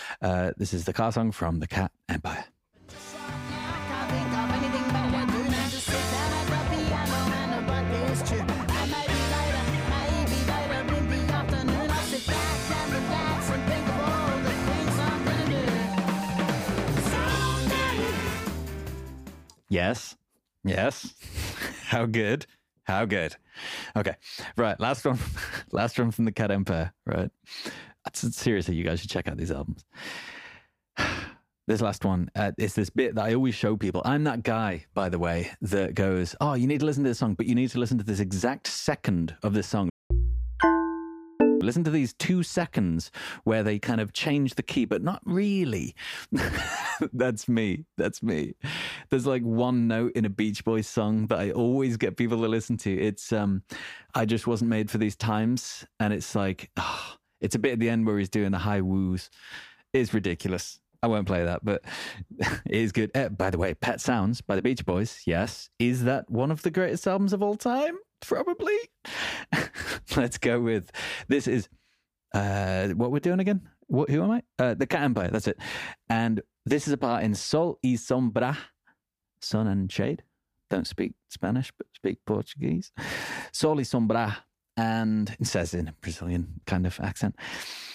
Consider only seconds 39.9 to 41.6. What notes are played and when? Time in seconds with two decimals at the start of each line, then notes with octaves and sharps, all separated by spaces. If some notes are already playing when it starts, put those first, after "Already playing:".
40.10 A#1
40.60 E4 A5 C6 F#6 G6
41.40 B3 D4 A4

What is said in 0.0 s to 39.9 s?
Uh, this is the car song from the Cat Empire. Yes. Yes. How good. How good. Okay. Right. Last one. Last one from the Cat Empire. Right. Seriously, you guys should check out these albums. This last one uh, is this bit that I always show people. I'm that guy, by the way, that goes, Oh, you need to listen to this song, but you need to listen to this exact second of this song.